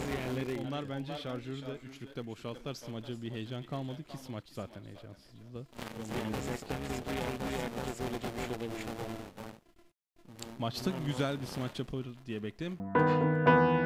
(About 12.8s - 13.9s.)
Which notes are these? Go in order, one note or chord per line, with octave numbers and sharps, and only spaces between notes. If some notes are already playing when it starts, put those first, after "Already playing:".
Already playing: G2
D#3 B3
D#3
E2 B3